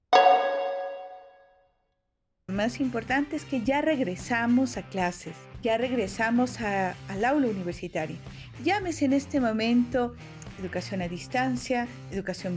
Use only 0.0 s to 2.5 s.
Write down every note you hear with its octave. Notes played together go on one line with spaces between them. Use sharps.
C#5 F#5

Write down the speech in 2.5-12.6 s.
más importante, es que ya regresamos a clases, ya regresamos al aula universitaria. Llámese en este momento educación a distancia, educación